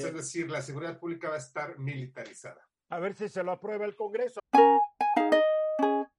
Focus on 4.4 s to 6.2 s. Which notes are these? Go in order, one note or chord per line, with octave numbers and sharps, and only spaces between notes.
C#4 A#4 G#5
G#5
D#4 G#4 F5
D#5
C#4 G#4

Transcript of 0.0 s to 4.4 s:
Es decir, la seguridad pública va a estar militarizada. A ver si se lo aprueba el Congreso.